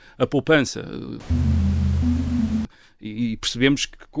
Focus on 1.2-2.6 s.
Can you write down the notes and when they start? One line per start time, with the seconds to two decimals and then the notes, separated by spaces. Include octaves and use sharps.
1.30 E2 C3 B3
1.44 A3
1.59 G3
2.02 B3
2.16 C4
2.27 B3
2.39 A3
2.50 A3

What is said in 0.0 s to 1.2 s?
a, a poupança.